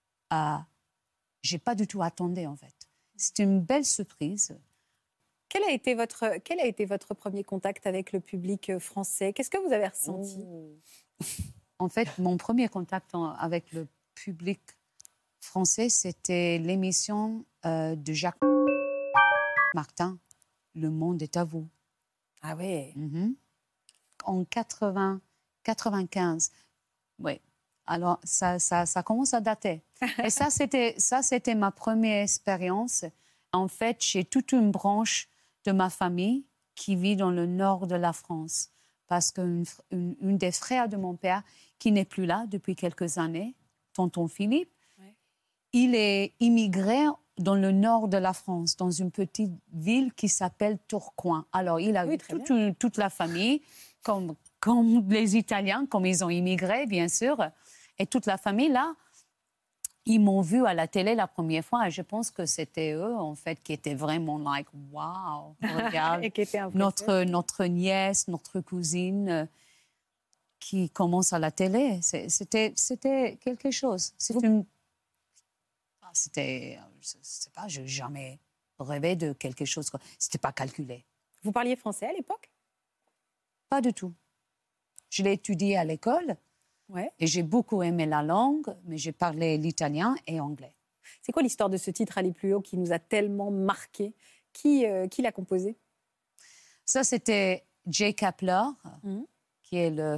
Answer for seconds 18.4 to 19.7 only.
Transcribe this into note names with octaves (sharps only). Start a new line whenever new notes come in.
D4 C5 C#6
C#5 E7
G#5 A#5 D6 G6 D7 G7
D5 G#6
C#6 D6 G#6 B6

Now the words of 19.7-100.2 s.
Martin, Le monde est à vous. Ah oui. Mhm. En 80, 95. Oui. Alors, ça, ça, ça commence à dater. Et ça, c'était, ça, c'était ma première expérience. En fait, j'ai toute une branche de ma famille qui vit dans le nord de la France. Parce qu'une fr- une, une des frères de mon père, qui n'est plus là depuis quelques années, tonton Philippe, il est immigré dans le nord de la France, dans une petite ville qui s'appelle Tourcoing. Alors, il a Oui, eu très toute, une- toute la famille, comme, comme les Italiens, comme ils ont immigré, bien sûr. Et toute la famille, là, ils m'ont vu à la télé la première fois et je pense que c'était eux, en fait, qui étaient vraiment like, wow, regarde, notre, notre nièce, notre cousine euh, qui commence à la télé. C'était, c'était quelque chose. C'est une... Ah, C'était, je sais pas, je n'ai jamais rêvé de quelque chose. C'était pas calculé. Vous parliez français à l'époque? Pas du tout. Je l'ai étudié à l'école Ouais. et j'ai beaucoup aimé la langue, mais j'ai parlé l'italien et anglais. C'est quoi l'histoire de ce titre Aller plus haut qui nous a tellement marqué? Qui, euh, qui l'a composé? Ça, c'était Jay Kapler, Mhm. qui est le